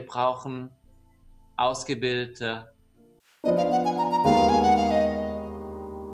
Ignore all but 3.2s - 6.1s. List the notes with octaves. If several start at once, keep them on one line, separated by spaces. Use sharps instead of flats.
F3 B3 D4 D#5
F5
F#5
G#5
A#5
A#5
D#2 D#3 G#3 B3 F5
G#5
F#5
F5
D#5